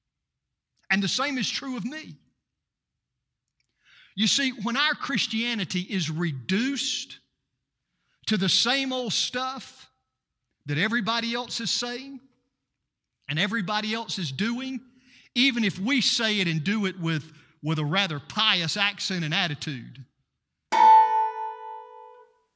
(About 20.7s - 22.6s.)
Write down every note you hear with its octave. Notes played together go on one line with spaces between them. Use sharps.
A4 B4 A5 A#5